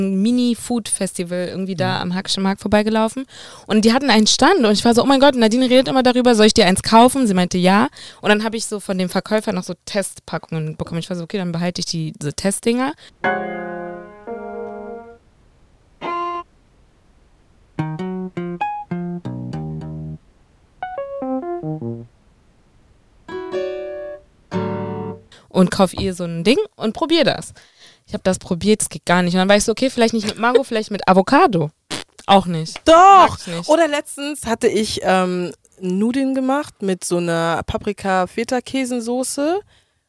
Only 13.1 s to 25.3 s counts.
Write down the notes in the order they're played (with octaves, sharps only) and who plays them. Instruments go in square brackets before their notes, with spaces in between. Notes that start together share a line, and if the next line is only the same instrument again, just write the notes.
[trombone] F3 [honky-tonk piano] G#3 [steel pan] G4 C#5 F#5 [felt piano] F#6 G#6 C7
[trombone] G#3 [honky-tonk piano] A#3
[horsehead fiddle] F4
[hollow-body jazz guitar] D#3
F#3
F3
G#5
F3
B1
D#2
D#2
[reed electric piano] F#5
C#5
C4
F4
D#3
A#2
[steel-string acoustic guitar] E4 F#4
F#4 C#5 D5
G#2 D3 F#3 G3 A3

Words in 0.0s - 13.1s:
einem Mini-Food-Festival irgendwie da am Hackischen Markt vorbeigelaufen und die hatten einen Stand und ich war so, oh mein Gott, Nadine redet immer darüber, soll ich dir eins kaufen? Sie meinte ja und dann habe ich so von dem Verkäufer noch so Testpackungen bekommen. Ich war so, okay, dann behalte ich die, diese Testdinger